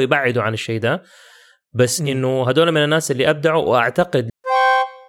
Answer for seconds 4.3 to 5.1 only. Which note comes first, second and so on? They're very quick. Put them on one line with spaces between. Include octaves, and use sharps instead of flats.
C5 G5 C#6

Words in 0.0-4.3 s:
يبعدوا عن الشيء ده. بس. إنه هذول من الناس اللي أبدعوا وأعتقد